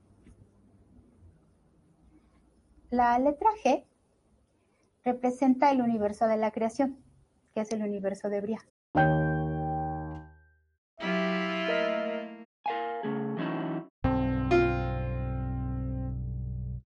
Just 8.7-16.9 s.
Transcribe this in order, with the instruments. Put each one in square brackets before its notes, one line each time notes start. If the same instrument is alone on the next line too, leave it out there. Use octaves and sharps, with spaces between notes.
[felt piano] D#2 D#3 C#5 G5 G6
[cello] F#3 G4 [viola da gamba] E4 F4 [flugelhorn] E5
[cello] A3 A#3 [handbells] A#4 D#5
[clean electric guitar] A#4 F5 G#5
C#3 A3 G#4
E3 F#3 C#4 D#4 E4
[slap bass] B1 G2 D3 [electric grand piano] C4
[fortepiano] F4